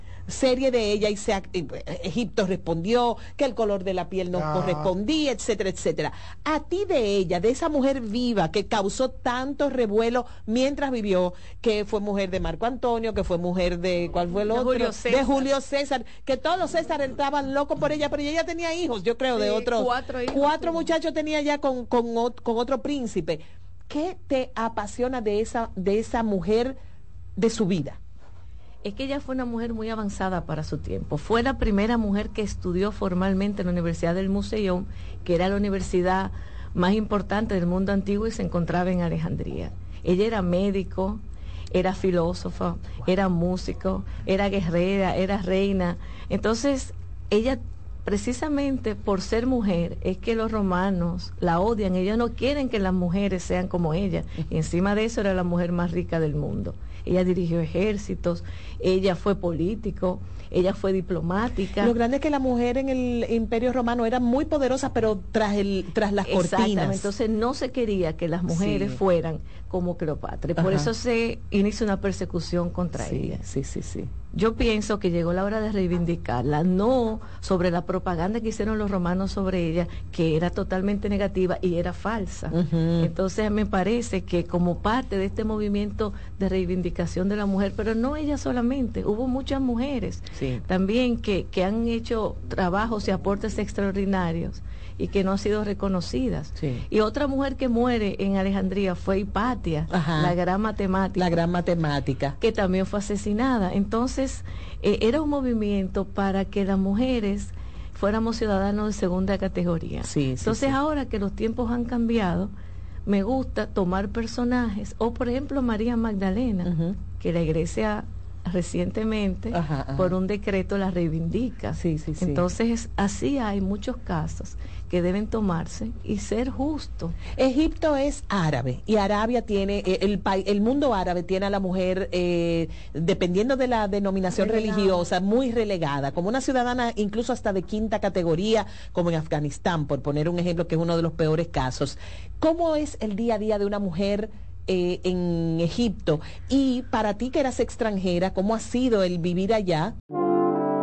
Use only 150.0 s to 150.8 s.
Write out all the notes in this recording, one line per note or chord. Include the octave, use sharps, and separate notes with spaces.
D3 G3 C4 F4
E4